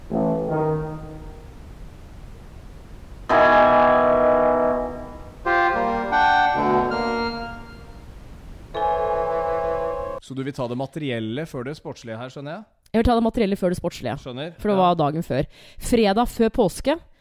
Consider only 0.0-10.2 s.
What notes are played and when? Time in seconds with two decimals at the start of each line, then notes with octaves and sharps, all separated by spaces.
0.11 A1
0.48 D#3
3.29 B2 D#3 E3 G#5
5.46 F4 G4 C5
5.75 G3 A#3
6.12 D4 F#5 G5
6.55 D2 B2 D3
6.91 A#3 F6
8.75 E3 A4 C5 C#5 G#5